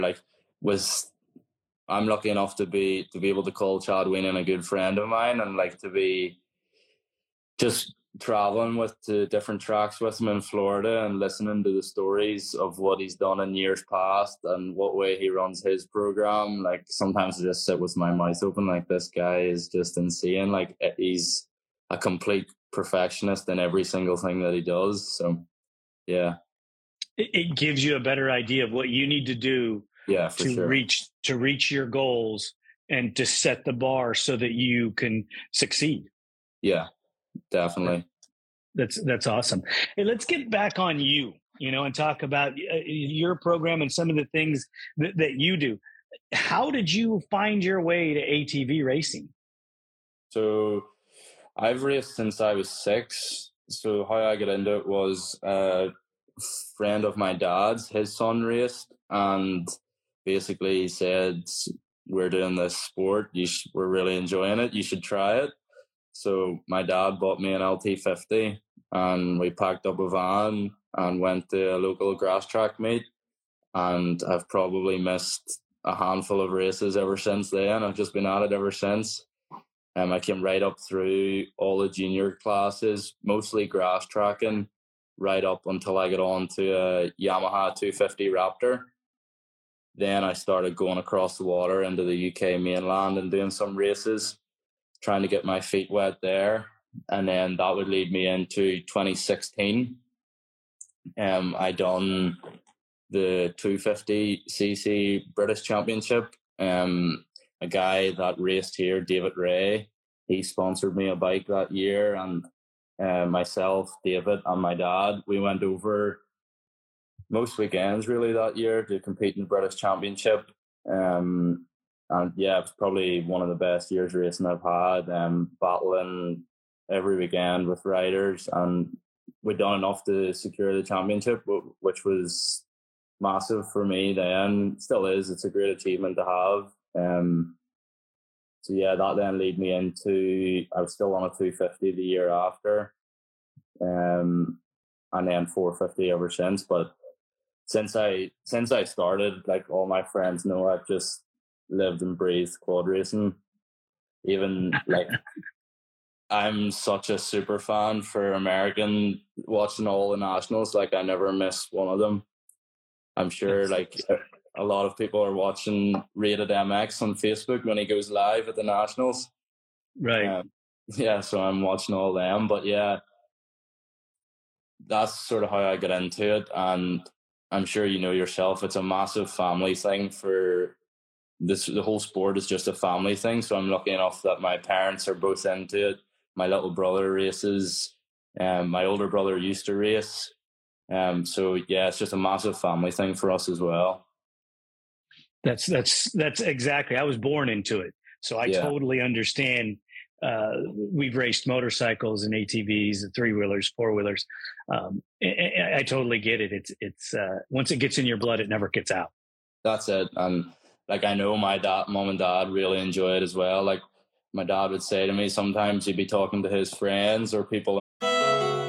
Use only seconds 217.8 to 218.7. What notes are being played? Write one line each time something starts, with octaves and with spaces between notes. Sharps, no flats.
B3 E5
C#3
F#4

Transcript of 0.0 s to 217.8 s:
Like was I'm lucky enough to be to be able to call Chad Wienen a good friend of mine and like to be just traveling with to different tracks with him in Florida and listening to the stories of what he's done in years past and what way he runs his program. Like sometimes I just sit with my mouth open, like this guy is just insane. Like eh, he's a complete perfectionist in every single thing that he does. So yeah, It, it gives you a better idea of what you need to do yeah, to sure. reach to reach your goals and to set the bar so that you can succeed. yeah, definitely. That's that's awesome. Hey, let's get back on you, you know, and talk about uh, your program and some of the things that, that you do. How did you find your way to ATV racing? So I've raced since I was six. So how I got into it was a friend of my dad's, his son raced, and basically he said, "We're doing this sport. You sh- we're really enjoying it. You should try it." So my dad bought me an LT50, and we packed up a van and went to a local grass track meet. And I've probably missed a handful of races ever since then. I've just been at it ever since. Um, I came right up through all the junior classes, mostly grass tracking, right up until I got on to a Yamaha 250 Raptor. Then I started going across the water into the UK mainland and doing some races, trying to get my feet wet there. And then that would lead me into 2016. Um, I done the 250cc British Championship. Um, a guy that raced here, David Ray, he sponsored me a bike that year, and uh, myself, David, and my dad, we went over most weekends really that year to compete in the British Championship. Um, and yeah, it was probably one of the best years racing I've had. Um, battling every weekend with riders, and we'd done enough to secure the championship, which was massive for me then. Still is. It's a great achievement to have. Um, so yeah, that then led me into I was still on a 250 the year after, um, and then 450 ever since. But since I since I started, like all my friends know, I've just lived and breathed quad racing. Even like I'm such a super fan for American watching all the nationals. Like I never miss one of them. I'm sure like a lot of people are watching Rated MX on Facebook when he goes live at the nationals. Right. Um, yeah, so I'm watching all them. But yeah, that's sort of how I got into it. And I'm sure you know yourself, it's a massive family thing for this. The whole sport is just a family thing. So I'm lucky enough that my parents are both into it. My little brother races. Um, my older brother used to race. Um, so yeah, it's just a massive family thing for us as well. That's that's that's exactly. I was born into it, so I Yeah. totally understand. Uh, we've raced motorcycles and ATVs, and three wheelers, four wheelers. Um, I, I, totally get it. It's it's uh, once it gets in your blood, it never gets out. That's it. And like I know my dad, mom and dad really enjoy it as well. Like my dad would say to me sometimes he'd be talking to his friends or people